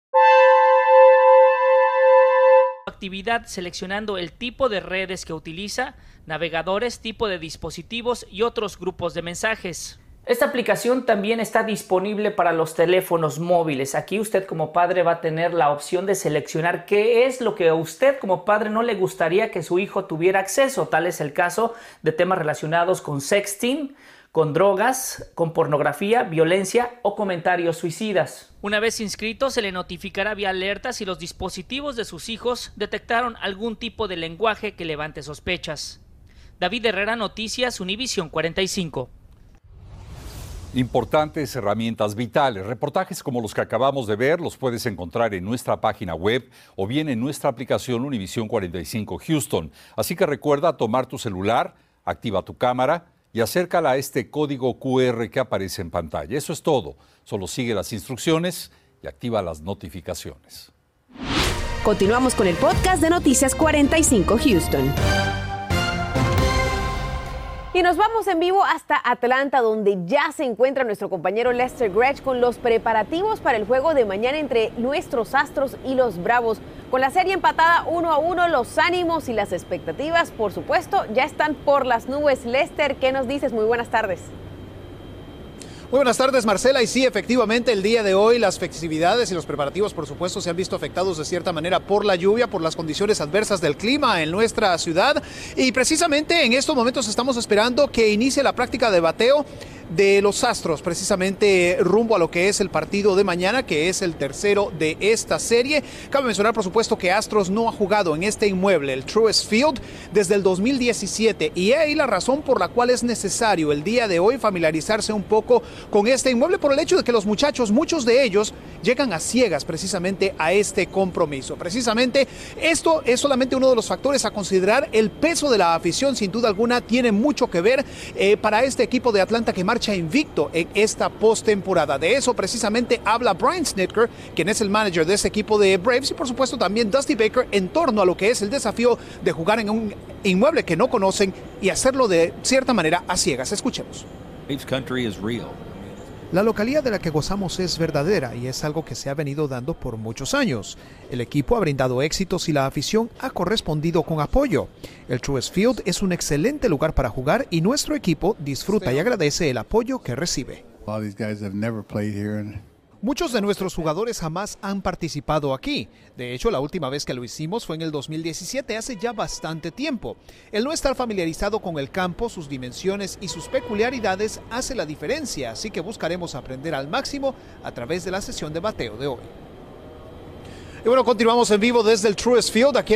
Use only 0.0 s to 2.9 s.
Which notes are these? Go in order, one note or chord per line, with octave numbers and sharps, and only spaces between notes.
C5 A5 B5